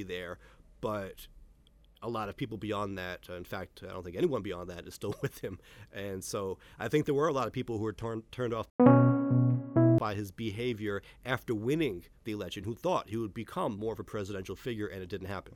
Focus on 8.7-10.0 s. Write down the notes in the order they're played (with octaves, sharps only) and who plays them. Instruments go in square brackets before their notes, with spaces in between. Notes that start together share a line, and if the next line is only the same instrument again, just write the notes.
[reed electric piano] B3
B2 C#4
B2
B2 E4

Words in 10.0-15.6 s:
by his behavior after winning the election, who thought he would become more of a presidential figure, and it didn't happen.